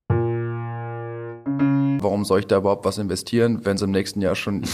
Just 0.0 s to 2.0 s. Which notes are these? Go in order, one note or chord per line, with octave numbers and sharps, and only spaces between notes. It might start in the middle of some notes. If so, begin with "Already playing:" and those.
A#2
C#3
C#3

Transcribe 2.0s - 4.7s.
warum soll ich da überhaupt was investieren, wenn es im nächsten Jahr schon